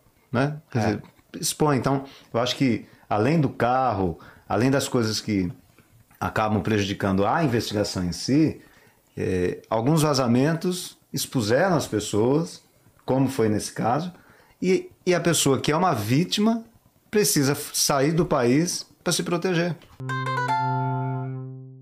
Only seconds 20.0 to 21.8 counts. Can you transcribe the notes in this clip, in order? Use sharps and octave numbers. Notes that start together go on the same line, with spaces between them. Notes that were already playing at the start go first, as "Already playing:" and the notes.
Already playing: C3
C5
C5
B4
F5 A5
C3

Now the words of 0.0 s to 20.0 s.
Né? Quer É. dizer, expõe. Então, eu acho que além do carro, além das coisas que acabam prejudicando a investigação em si, eh, alguns vazamentos expuseram as pessoas, como foi nesse caso, e, e a pessoa que é uma vítima precisa sair do país para se proteger.